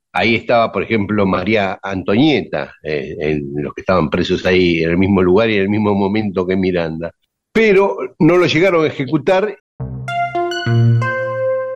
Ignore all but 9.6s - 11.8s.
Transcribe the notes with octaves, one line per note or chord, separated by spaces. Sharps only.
C2
F5
F4
F#6
A#2
C5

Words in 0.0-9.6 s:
Ahí estaba, por ejemplo, María Antonieta, eh, en los que estaban presos ahí en el mismo lugar y en el mismo momento que Miranda. Pero no lo llegaron a ejecutar